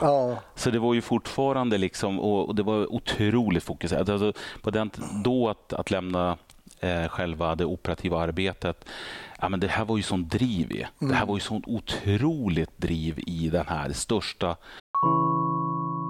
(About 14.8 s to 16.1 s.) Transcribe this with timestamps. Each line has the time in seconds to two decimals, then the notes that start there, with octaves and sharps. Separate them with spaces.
14.95 C#6
15.03 C#3 E3 C#4 E4 B5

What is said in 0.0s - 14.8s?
ja. Så det var ju fortfarande liksom, och, det var otroligt fokuserat. Alltså, på den, då att, att lämna eh, själva det operativa arbetet, ja, men det här var ju sån driv i. Det här var ju sånt otroligt driv i den här största,